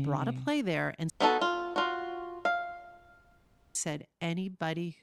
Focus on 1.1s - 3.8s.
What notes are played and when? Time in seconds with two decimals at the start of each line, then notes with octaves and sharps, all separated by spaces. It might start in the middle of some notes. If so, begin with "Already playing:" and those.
1.20 B3 D4 D#4 F#4 A4
1.41 F4
1.76 F4 F#4
2.45 F5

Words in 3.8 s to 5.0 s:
said, anybody